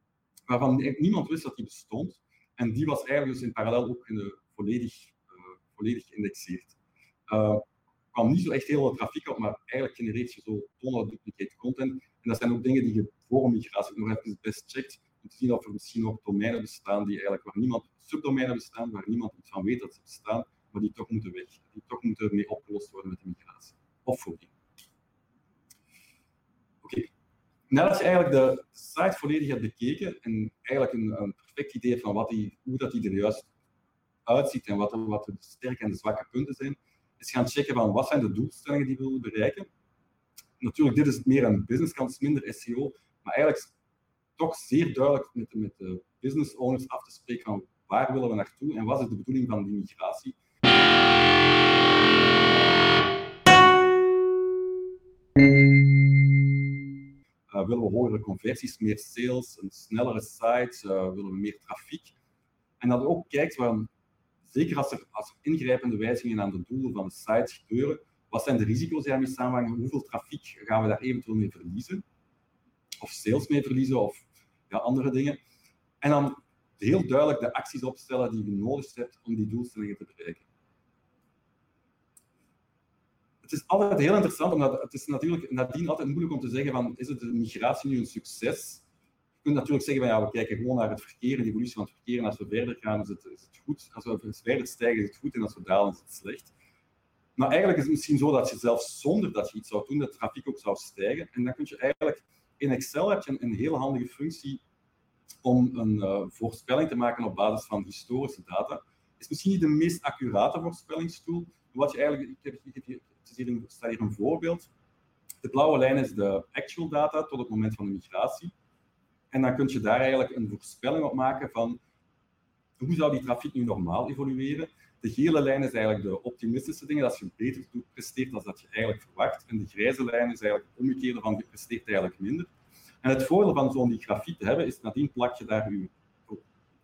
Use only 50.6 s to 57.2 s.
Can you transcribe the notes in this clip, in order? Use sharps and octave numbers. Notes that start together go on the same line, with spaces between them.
F4 G4
F#4
C#3 C7